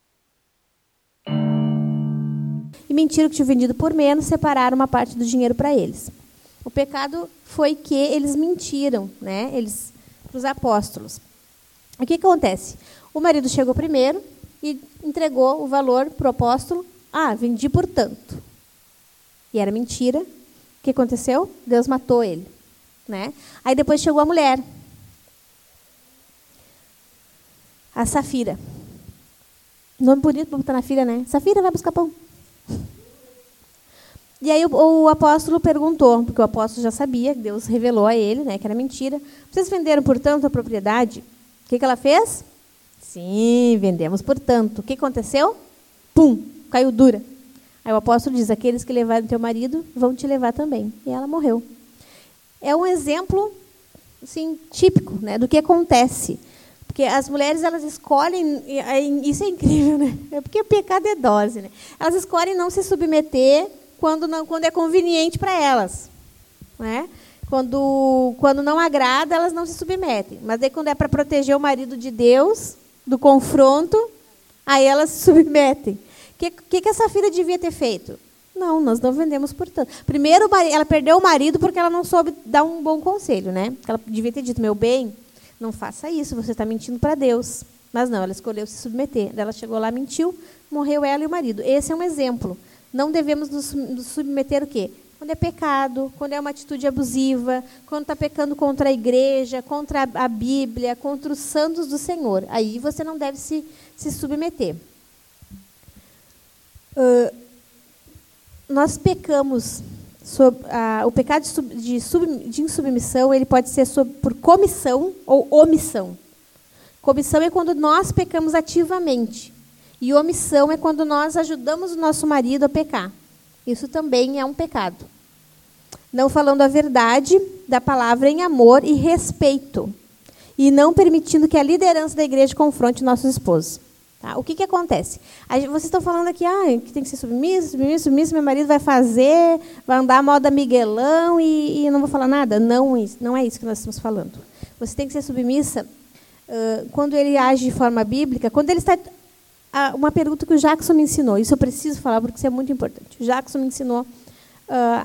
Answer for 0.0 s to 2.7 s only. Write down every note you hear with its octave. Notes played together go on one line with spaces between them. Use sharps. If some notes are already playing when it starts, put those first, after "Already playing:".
D3 A3 D#4 G4 D5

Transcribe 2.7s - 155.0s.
e mentiram que tinham vendido por menos, separaram uma parte do dinheiro para eles. O pecado foi que eles mentiram, né? Eles para os apóstolos. O que, que acontece? O marido chegou primeiro e entregou o valor para o apóstolo. Ah, vendi por tanto. E era mentira. O que aconteceu? Deus matou ele, né? Aí depois chegou a mulher, a Safira. Nome bonito para botar na filha, né? Safira, vai buscar pão. E aí o, o, apóstolo perguntou, porque o apóstolo já sabia, Deus revelou a ele, né, que era mentira. Vocês venderam, portanto, a propriedade? O que, que ela fez? Sim, vendemos, portanto. O que aconteceu? Pum, caiu dura. Aí o apóstolo diz: aqueles que levaram teu marido vão te levar também. E ela morreu. É um exemplo assim, típico né, do que acontece. Porque as mulheres elas escolhem, isso é incrível, né? É porque pecado é dose, né? Elas escolhem não se submeter quando não, quando é conveniente para elas, né? Quando quando não agrada, elas não se submetem. Mas daí quando é para proteger o marido de Deus do confronto, aí elas se submetem. O que, que, que essa filha devia ter feito? Não, nós não vendemos por tanto. Primeiro, ela perdeu o marido porque ela não soube dar um bom conselho, né? Ela devia ter dito, meu bem, não faça isso, você está mentindo para Deus. Mas não, ela escolheu se submeter. Ela chegou lá, mentiu, morreu ela e o marido. Esse é um exemplo. Não devemos nos submeter o quê? Quando é pecado, quando é uma atitude abusiva, quando está pecando contra a igreja, contra a Bíblia, contra os santos do Senhor. Aí você não deve se, se submeter. Uh, nós pecamos Sob, o pecado de, sub, de, sub, de, insubmissão ele pode ser sob, por comissão ou omissão. Comissão é quando nós pecamos ativamente. E omissão é quando nós ajudamos o nosso marido a pecar. Isso também é um pecado. Não falando a verdade da palavra em amor e respeito. E não permitindo que a liderança da igreja confronte nossos esposos. Tá? O que, que acontece? vocês estão falando aqui ah, que tem que ser submisso, submisso, submisso, meu marido vai fazer, vai andar a moda Miguelão e, e não vou falar nada. Não, não é isso que nós estamos falando. Você tem que ser submissa uh, quando ele age de forma bíblica, quando ele está. Uh, uma pergunta que o Jackson me ensinou, isso eu preciso falar porque isso é muito importante. O Jackson me ensinou uh,